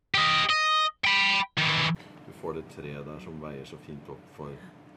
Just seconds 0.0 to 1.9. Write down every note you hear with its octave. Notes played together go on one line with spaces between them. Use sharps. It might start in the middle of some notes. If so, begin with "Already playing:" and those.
G4 D#5
D#5
G5 B5
D#3 E3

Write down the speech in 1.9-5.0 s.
Du får det treet der som veier så fint opp for